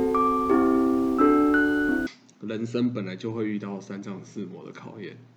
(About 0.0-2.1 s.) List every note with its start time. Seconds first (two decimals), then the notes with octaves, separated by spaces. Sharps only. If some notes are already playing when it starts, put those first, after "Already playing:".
Already playing: C4 F#4 A4
0.15 D6
0.50 C4 E4 G4
1.19 D4 F#4 A4 E6
1.54 F#6
1.89 C4 E4